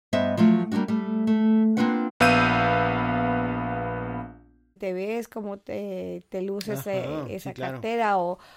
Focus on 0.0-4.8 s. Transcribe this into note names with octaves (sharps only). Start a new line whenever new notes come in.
G2 B3 C5 D#5 E5
F3 F#3 A3 F4
G3 A#3 C4 D4 F#4
G3 A3
A3
A#3 C4 D4 F4 B4 F#5
A#1 B3 F5 E6 G6 D#7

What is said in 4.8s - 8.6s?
te ves, cómo te, te luces eh, esa cartera, o,